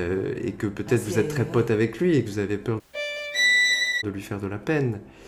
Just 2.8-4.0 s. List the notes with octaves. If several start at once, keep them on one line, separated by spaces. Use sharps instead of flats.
D5
A#6 B6